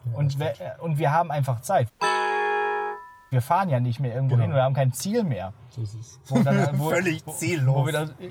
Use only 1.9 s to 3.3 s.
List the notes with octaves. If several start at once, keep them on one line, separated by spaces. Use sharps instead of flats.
G#3 F#4 A#4 G#5 B5 E6 A6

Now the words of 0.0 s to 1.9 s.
und, wir, äh, und wir haben einfach Zeit.